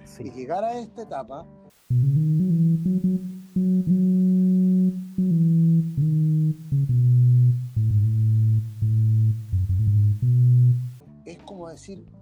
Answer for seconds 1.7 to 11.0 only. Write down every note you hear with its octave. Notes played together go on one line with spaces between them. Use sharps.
B2
C#3
D#3
F#3
E3
F#3
F#3
F#3
E3
F#3
F#3
E3
C#3
D#3
C#3
B2
A2
G#2
A2
A2
F#2
F#2
A2
G#2
B2